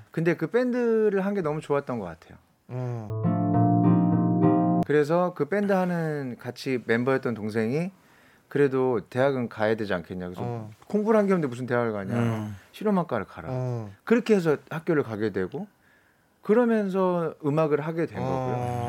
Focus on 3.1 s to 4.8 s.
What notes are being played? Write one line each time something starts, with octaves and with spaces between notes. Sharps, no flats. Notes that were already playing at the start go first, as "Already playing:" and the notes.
Already playing: A2
F3 A3 D4
A#2
F3 C4 D#4 G4
A#2
F3 C4 D#4 G4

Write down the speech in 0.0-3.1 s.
근데 그 밴드를 한 게 너무 좋았던 것 같아요. 음.